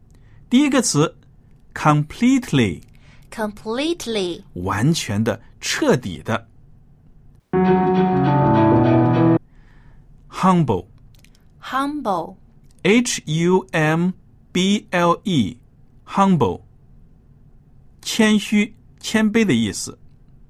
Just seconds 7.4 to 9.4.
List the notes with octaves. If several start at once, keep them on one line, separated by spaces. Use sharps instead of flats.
F#3
F#3
F#3
F#3
C#3
D4
A2
E4
B2
E4
E3
E3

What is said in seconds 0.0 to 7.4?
第一个词，completely。Completely 完全的、彻底的。